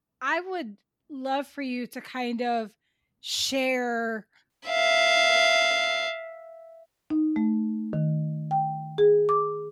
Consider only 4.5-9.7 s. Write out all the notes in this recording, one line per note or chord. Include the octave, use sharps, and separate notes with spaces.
E5 F5
D#4
A3
D#3
G5
G#4
D6